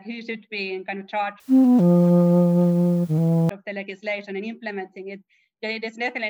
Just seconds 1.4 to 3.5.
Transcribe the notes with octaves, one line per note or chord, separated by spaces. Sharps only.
C4
B3
F3
D#3
E3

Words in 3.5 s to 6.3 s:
of the legislation and implementing it. It is definitely